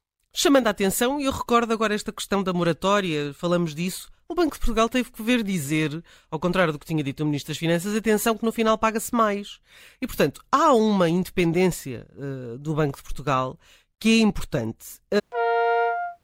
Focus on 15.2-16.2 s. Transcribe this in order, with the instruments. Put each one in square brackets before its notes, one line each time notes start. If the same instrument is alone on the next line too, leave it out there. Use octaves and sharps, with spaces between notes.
[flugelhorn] A#4 [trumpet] F5